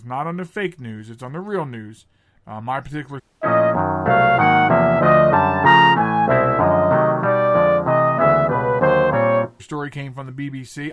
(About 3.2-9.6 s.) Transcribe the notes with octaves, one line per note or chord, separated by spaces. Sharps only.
A#2 F3 A3 C#4 E4 D#5
F#2 D#3 F#3
C2 B2 F#3 A3 F5
G#2 D#3 F#3 A#3 F#5
E2 C3 F3 A#3 C#4 E5
D2 D3 F3 A3 D4 D#5
F#2 D3 G3 A5
C#3 F3 A3 A#5
A2 E3 A3 G#5
C2 B2 G#3 C4 E4 E5
F#2 D3 F3 G#3 D#5
C3 D#3 F#3 A3
B2 G3 B3 D#4 D5
F2 D3 F3 G#3
C3 E3 A3 D#5
D2 C#3 E3 G#3 B3 E5
C#2 B2 G3 B4
D#2 D3 F#3 C5
A#2 G3 C4 C#5